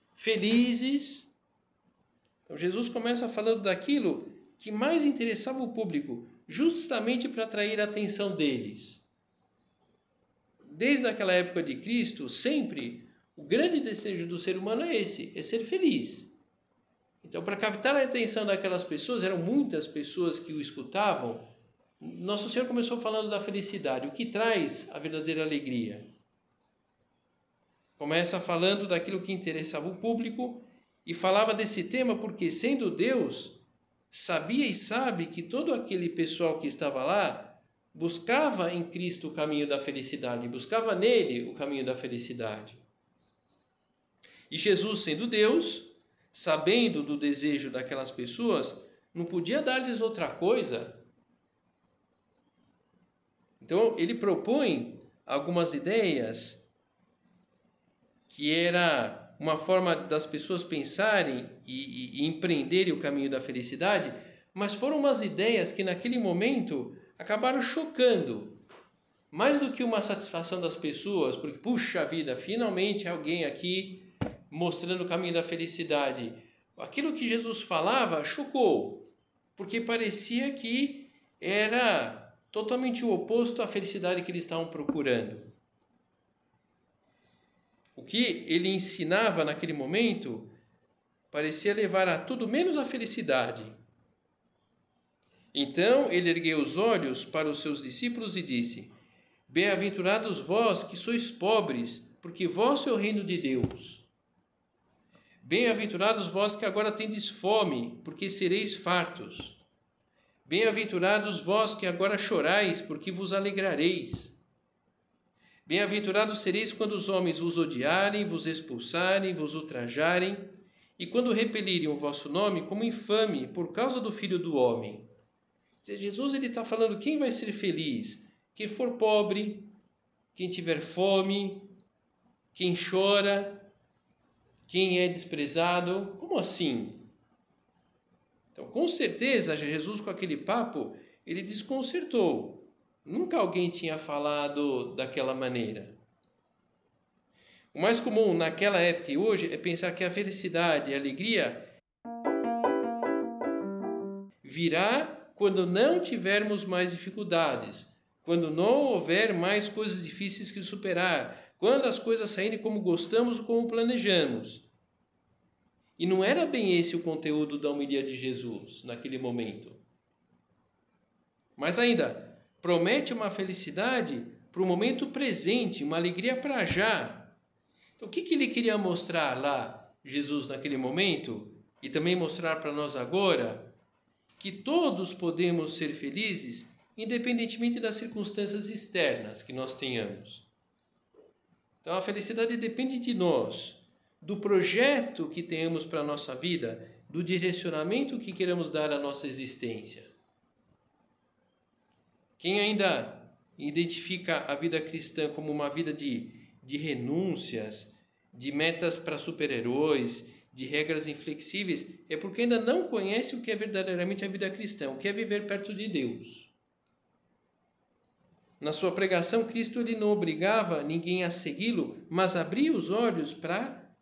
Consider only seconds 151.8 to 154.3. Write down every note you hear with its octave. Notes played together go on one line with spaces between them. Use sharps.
A#3
C#4 E4 G4 B4
A#3
C#4 E4 G4 B4
A#3
C#4 E4 G4 B4
A#3
C#4 E4 G4 B4
G3
A#3 E4 G4
G3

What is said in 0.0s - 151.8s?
felizes. Então Jesus começa falando daquilo que mais interessava o público, justamente para atrair a atenção deles. Desde aquela época de Cristo, sempre o grande desejo do ser humano é esse, é ser feliz. Então, para captar a atenção daquelas pessoas, eram muitas pessoas que o escutavam. Nosso Senhor começou falando da felicidade, o que traz a verdadeira alegria. Começa falando daquilo que interessava o público e falava desse tema porque, sendo Deus, sabia e sabe que todo aquele pessoal que estava lá buscava em Cristo o caminho da felicidade, buscava nele o caminho da felicidade. E Jesus, sendo Deus, sabendo do desejo daquelas pessoas, não podia dar-lhes outra coisa. Então, ele propõe algumas ideias que era uma forma das pessoas pensarem e, e, e empreenderem o caminho da felicidade, mas foram umas ideias que naquele momento acabaram chocando. Mais do que uma satisfação das pessoas, porque, puxa vida, finalmente alguém aqui mostrando o caminho da felicidade. Aquilo que Jesus falava chocou, porque parecia que era totalmente o oposto à felicidade que eles estavam procurando. O que ele ensinava naquele momento parecia levar a tudo menos a felicidade. Então ele ergueu os olhos para os seus discípulos e disse: Bem-aventurados vós que sois pobres, porque vosso é o reino de Deus. Bem-aventurados vós que agora tendes fome, porque sereis fartos. Bem-aventurados vós que agora chorais, porque vos alegrareis. Bem-aventurados sereis quando os homens vos odiarem, vos expulsarem, vos ultrajarem, e quando repelirem o vosso nome como infame por causa do Filho do Homem. Jesus ele está falando quem vai ser feliz? Quem for pobre, quem tiver fome, quem chora, quem é desprezado. Como assim? Então, com certeza, Jesus, com aquele papo, ele desconcertou. Nunca alguém tinha falado daquela maneira. O mais comum naquela época e hoje é pensar que a felicidade e a alegria